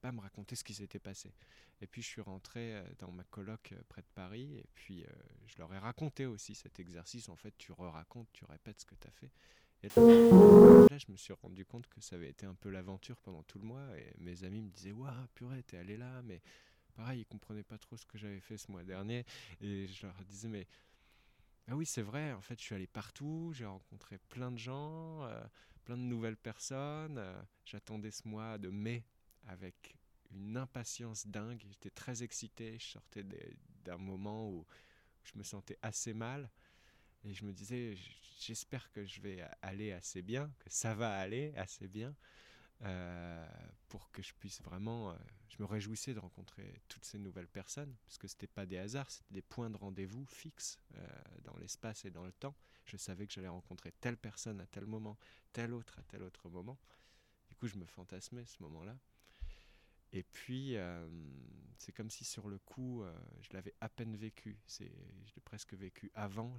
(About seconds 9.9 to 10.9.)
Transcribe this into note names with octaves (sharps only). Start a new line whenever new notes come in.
A#3
F#3
G#3
A#3
B3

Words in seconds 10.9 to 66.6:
là, je me suis rendu compte que ça avait été un peu l'aventure pendant tout le mois. Et mes amis me disaient Waouh, purée, t'es allé là. Mais pareil, ils comprenaient pas trop ce que j'avais fait ce mois dernier. Et je leur disais Mais ah oui, c'est vrai, en fait, je suis allé partout. J'ai rencontré plein de gens, plein de nouvelles personnes. J'attendais ce mois de mai avec une impatience dingue. J'étais très excité. Je sortais d'un moment où je me sentais assez mal. Et je me disais, j'espère que je vais aller assez bien, que ça va aller assez bien, euh, pour que je puisse vraiment. euh, je me réjouissais de rencontrer toutes ces nouvelles personnes, parce que c'était pas des hasards, c'était des points de rendez-vous fixes euh, dans l'espace et dans le temps. Je savais que j'allais rencontrer telle personne à tel moment, telle autre à tel autre moment. Du coup, je me fantasmais ce moment-là. Et puis, euh, c'est comme si sur le coup, euh, je l'avais à peine vécu. Je l'ai presque vécu avant.